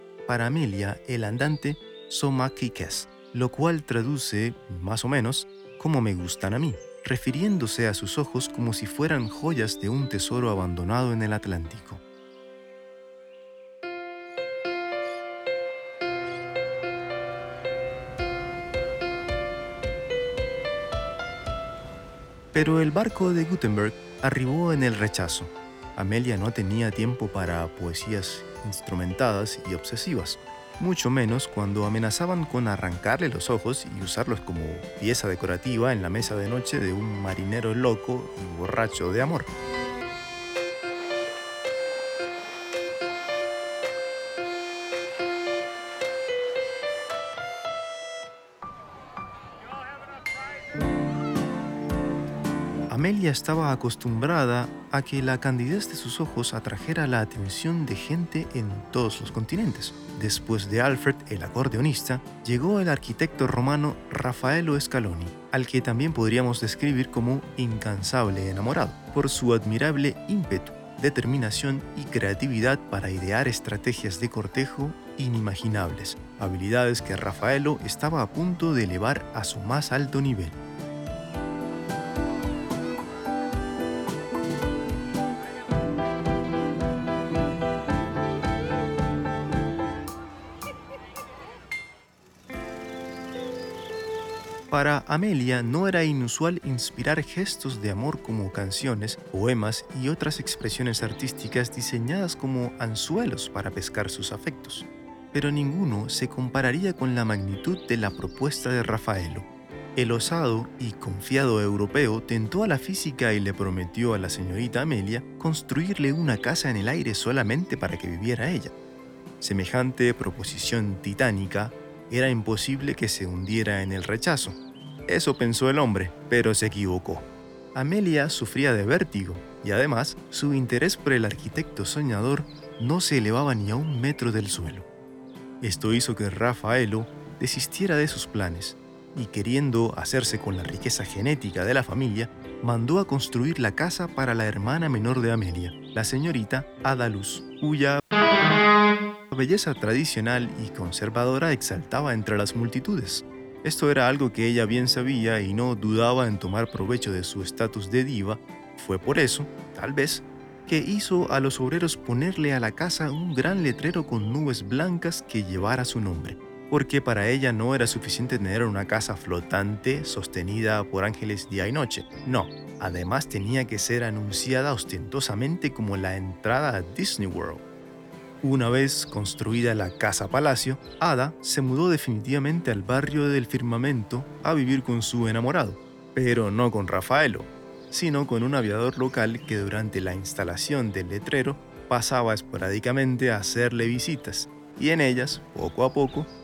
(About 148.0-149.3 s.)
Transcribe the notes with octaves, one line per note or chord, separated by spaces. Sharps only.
G#3
E4
G3
D#3
G#3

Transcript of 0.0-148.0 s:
para Amelia el andante Soma lo cual traduce, más o menos, como me gustan a mí, refiriéndose a sus ojos como si fueran joyas de un tesoro abandonado en el Atlántico. Pero el barco de Gutenberg arribó en el rechazo. Amelia no tenía tiempo para poesías instrumentadas y obsesivas, mucho menos cuando amenazaban con arrancarle los ojos y usarlos como pieza decorativa en la mesa de noche de un marinero loco y borracho de amor. Amelia estaba acostumbrada a que la candidez de sus ojos atrajera la atención de gente en todos los continentes. Después de Alfred, el acordeonista, llegó el arquitecto romano Raffaello Scaloni, al que también podríamos describir como incansable enamorado, por su admirable ímpetu, determinación y creatividad para idear estrategias de cortejo inimaginables, habilidades que Raffaello estaba a punto de elevar a su más alto nivel. Para Amelia no era inusual inspirar gestos de amor como canciones, poemas y otras expresiones artísticas diseñadas como anzuelos para pescar sus afectos. Pero ninguno se compararía con la magnitud de la propuesta de Rafaelo. El osado y confiado europeo tentó a la física y le prometió a la señorita Amelia construirle una casa en el aire solamente para que viviera ella. Semejante proposición titánica era imposible que se hundiera en el rechazo. Eso pensó el hombre, pero se equivocó. Amelia sufría de vértigo y además su interés por el arquitecto soñador no se elevaba ni a un metro del suelo. Esto hizo que Rafaelo desistiera de sus planes y queriendo hacerse con la riqueza genética de la familia, mandó a construir la casa para la hermana menor de Amelia, la señorita Adaluz, cuya